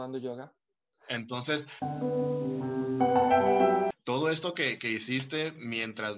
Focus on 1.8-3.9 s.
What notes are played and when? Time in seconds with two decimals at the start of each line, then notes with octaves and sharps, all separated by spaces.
1.82 D3 F#5
2.01 B3
2.21 D3
2.42 C3
2.61 C3
2.81 C3
3.00 B3 F#5
3.16 F#5 A5
3.21 B3
3.30 E5 G5
3.40 G3
3.46 F#5
3.60 F#3 E5 G5